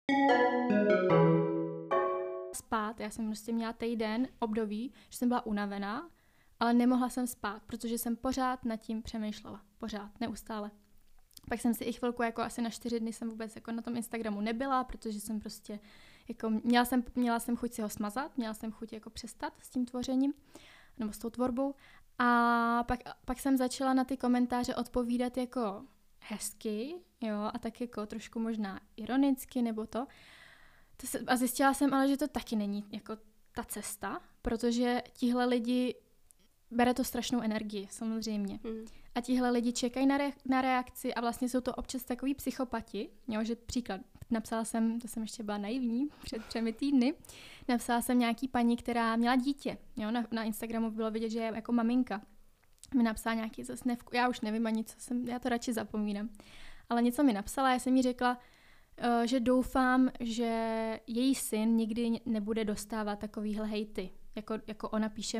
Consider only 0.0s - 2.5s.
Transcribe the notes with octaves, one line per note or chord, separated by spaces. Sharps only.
C#4
B3 E4 B4 F#5 B5
G#3
F#3
E3 G#4 C#5 G#5 B5
F#4 C#5 E5 G#5 C#6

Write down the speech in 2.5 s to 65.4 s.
spát, já jsem prostě měla týden období, že jsem byla unavená, ale nemohla jsem spát, protože jsem pořád nad tím přemýšlela, pořád, neustále. Pak jsem si i chvilku, jako asi na čtyři dny jsem vůbec jako na tom Instagramu nebyla, protože jsem prostě, jako měla jsem, měla jsem chuť si ho smazat, měla jsem chuť jako přestat s tím tvořením, nebo s tou tvorbou. A pak, pak jsem začala na ty komentáře odpovídat jako hezky, jo, a tak jako trošku možná ironicky nebo to. to se, a zjistila jsem ale, že to taky není jako ta cesta, protože tihle lidi bere to strašnou energii, samozřejmě. Hmm. A tihle lidi čekají na, re- na reakci a vlastně jsou to občas takový psychopati, jo, že příklad, napsala jsem, to jsem ještě byla naivní, před třemi týdny, napsala jsem nějaký paní, která měla dítě, jo, na, na Instagramu bylo vidět, že je jako maminka mi napsala nějaký zase já už nevím ani, co jsem, já to radši zapomínám. Ale něco mi napsala, já jsem jí řekla, uh, že doufám, že její syn nikdy nebude dostávat takovýhle hejty, jako, jako ona píše